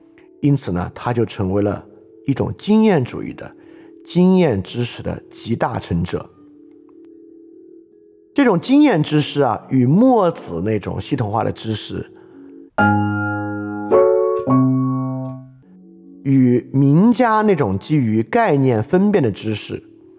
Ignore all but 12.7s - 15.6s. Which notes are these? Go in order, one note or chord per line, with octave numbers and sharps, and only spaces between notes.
G#2 G#5 F6
F#4 A4 C#5 C#6
C3 C#6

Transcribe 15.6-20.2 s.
与名家那种基于概念分辨的知识，